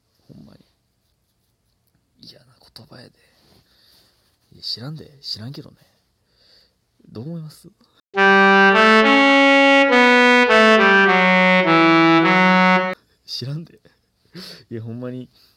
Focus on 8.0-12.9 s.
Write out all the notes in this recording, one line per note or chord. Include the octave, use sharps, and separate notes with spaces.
G3
A3
C#4
B3
A3
G3
F#3
E3
F#3